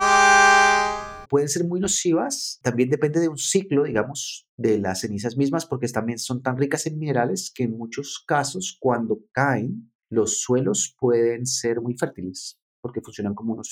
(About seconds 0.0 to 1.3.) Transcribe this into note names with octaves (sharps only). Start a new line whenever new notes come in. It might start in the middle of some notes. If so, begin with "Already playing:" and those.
G#3 G4